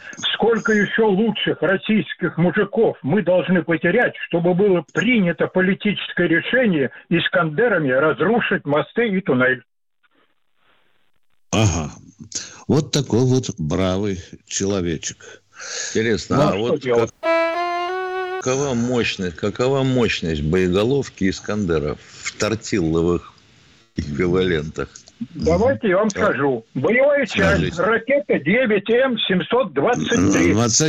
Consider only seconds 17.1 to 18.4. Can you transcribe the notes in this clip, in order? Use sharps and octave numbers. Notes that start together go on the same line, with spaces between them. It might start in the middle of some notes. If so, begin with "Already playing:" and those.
E4
F4
F#4